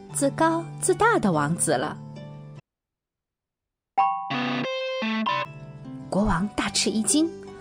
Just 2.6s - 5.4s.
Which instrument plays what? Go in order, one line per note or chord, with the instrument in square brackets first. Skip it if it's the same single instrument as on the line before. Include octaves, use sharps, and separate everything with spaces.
[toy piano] G5 B5 C#6
[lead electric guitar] C#3 B3
C5
A3
[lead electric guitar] D5 C6 [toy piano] B5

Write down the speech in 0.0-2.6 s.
自高自大的王子了。”